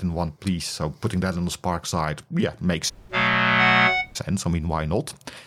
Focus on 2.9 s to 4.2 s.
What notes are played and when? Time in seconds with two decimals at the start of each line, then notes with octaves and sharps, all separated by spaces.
3.12 B2 F#3 A3 F5
3.58 F#5